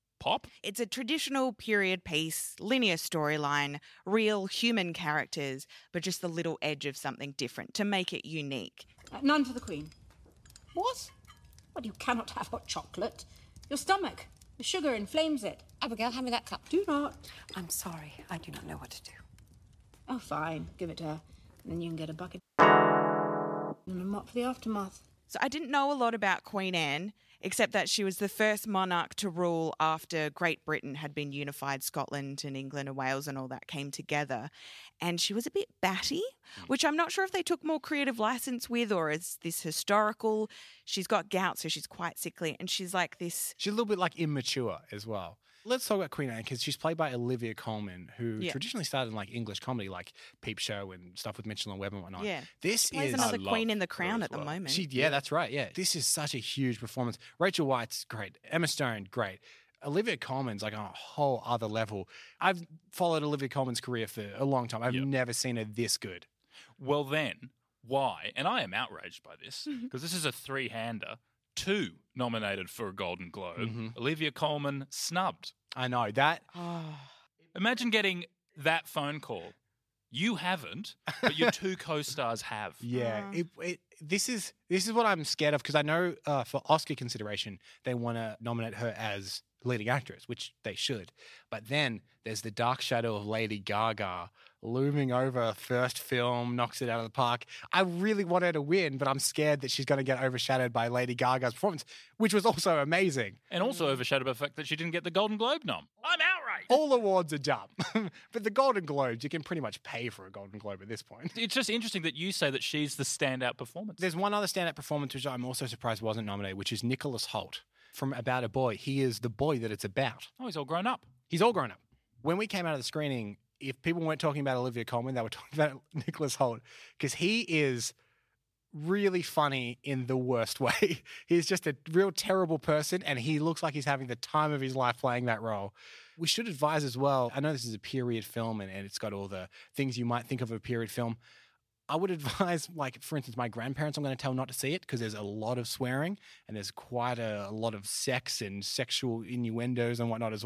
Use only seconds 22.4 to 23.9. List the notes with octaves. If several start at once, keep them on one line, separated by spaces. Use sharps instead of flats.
D3 E3 G#3 F#4 A#5